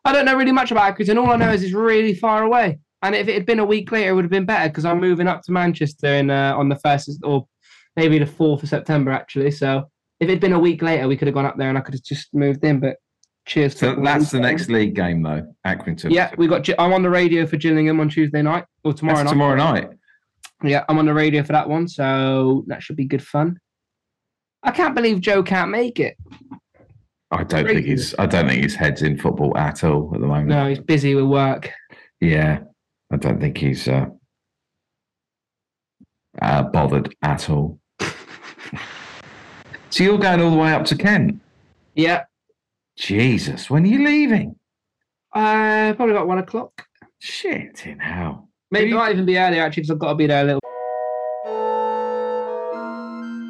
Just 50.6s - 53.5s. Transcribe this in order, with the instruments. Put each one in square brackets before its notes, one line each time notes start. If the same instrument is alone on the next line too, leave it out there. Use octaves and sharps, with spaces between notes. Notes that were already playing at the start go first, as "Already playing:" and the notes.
[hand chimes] B4 F#5 B5 [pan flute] D#5
[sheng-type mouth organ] A3 A4 A#5 [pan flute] B4 [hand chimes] C#5 G5 A5
[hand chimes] E5 A#5 D6 [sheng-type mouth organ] G#5
[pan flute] A#3 [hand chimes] E4 F6 [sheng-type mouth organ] C6 E6
[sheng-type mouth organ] G6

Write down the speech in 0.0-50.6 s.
I don't know really much about Accrington. All I know is it's really far away. And if it had been a week later, it would have been better because I'm moving up to Manchester in uh, on the first or maybe the fourth of September actually. So if it had been a week later, we could have gone up there and I could have just moved in. But cheers. so that's the next league game, though, Accrington. Yeah, we got. I'm on the radio for Gillingham on Tuesday night or tomorrow That's night. tomorrow night. Yeah, I'm on the radio for that one, so that should be good fun. I can't believe Joe can't make it. I don't think he's. I don't think his head's in football at all at the moment. No, he's busy with work. Yeah, I don't think he's uh, uh, bothered at all. so you're going all the way up to Kent? Yeah, Jesus, when are you leaving? uh, probably about one o'clock. Shit in hell. Maybe it might even be earlier actually, because I've got to be there a little